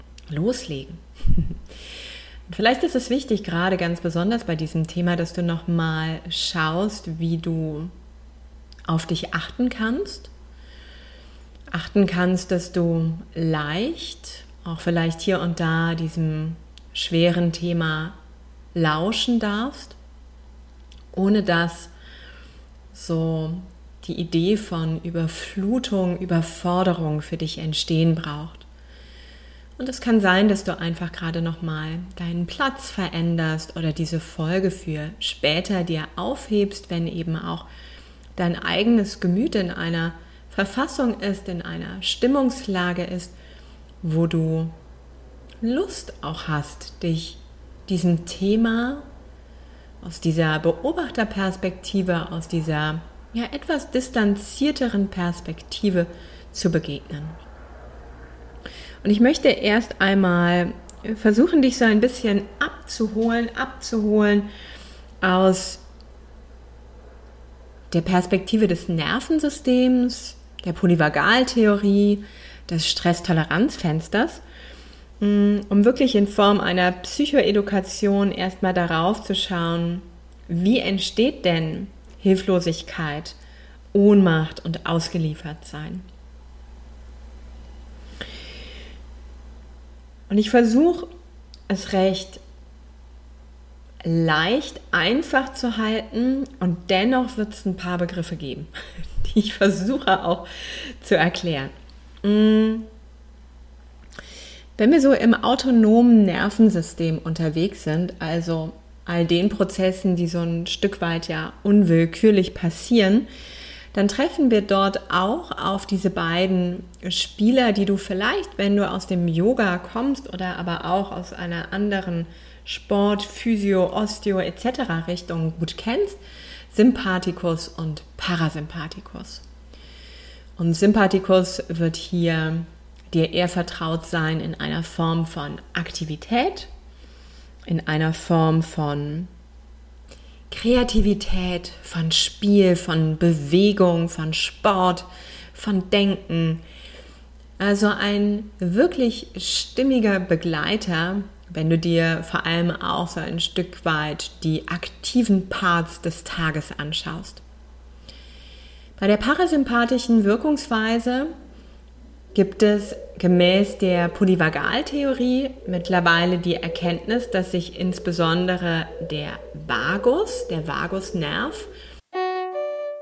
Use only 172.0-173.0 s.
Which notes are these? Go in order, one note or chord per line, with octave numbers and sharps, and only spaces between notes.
F#4
D5